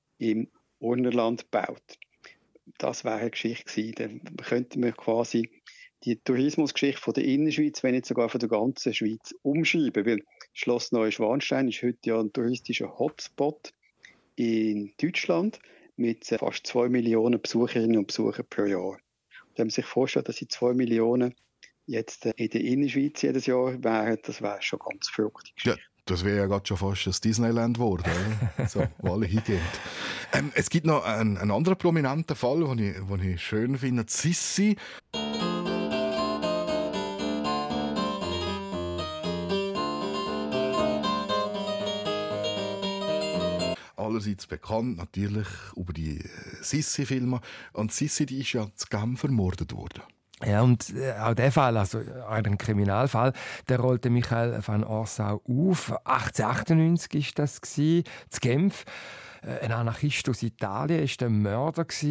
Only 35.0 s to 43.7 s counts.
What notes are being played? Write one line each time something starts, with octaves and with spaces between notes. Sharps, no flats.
D2 A#4
A#4
F3 G#4
D2 G4
C3 G4
G4
D2 F4
F3 D#4
D2 D#4
G3 D4
D2 D4
D3 F4
D2 A#3
G3 C4
F2 F4
A#4
G#4
G3
F2
D#3 D#5
F2 G#4
G3 G4
D2 F4
G3
F4
D2
C3 G4
F4
D2 D#4
G3 C5
G#2 C5
G3
D#5
G#2
A#4
D#3 G#4
G#2
A#4
G3
G3 A#4
D#5
D#3
F5
F2
D#5
C3 F5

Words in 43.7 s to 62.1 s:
allerseits bekannt natürlich über die äh, Sissi-Filme. Und Sissi, die ist ja zu Genf vermordet worden. Ja, und äh, auch der Fall, also ein Kriminalfall, der rollte Michael van Orsau auf. 1898 ist das gsi, zu Genf. Äh, ein Anarchist aus Italien ist der Mörder